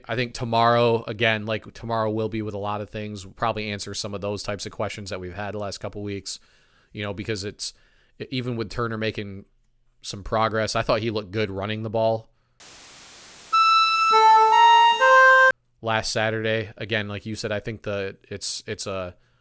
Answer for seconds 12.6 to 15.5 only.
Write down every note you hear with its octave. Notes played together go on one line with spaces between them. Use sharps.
E6
A4
A#5
C5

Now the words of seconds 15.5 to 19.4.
last Saturday. Again, like you said, I think the it's it's a